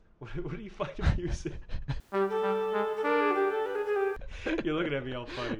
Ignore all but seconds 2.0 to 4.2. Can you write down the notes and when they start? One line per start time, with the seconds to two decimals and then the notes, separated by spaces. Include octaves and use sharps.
2.13 G3 G4
2.29 A4
2.43 G3
2.73 G#3
2.96 A4
3.04 D4 A#4
3.20 G#4
3.30 F#4
3.34 G4
3.50 A4
3.65 B4
3.75 G#4
3.85 G#4
3.95 G4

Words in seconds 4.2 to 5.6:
You're looking at me all funny.